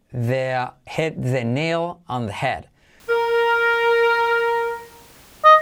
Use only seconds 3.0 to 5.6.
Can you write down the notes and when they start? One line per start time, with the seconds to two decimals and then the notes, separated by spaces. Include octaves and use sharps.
3.09 A#4
5.45 D#5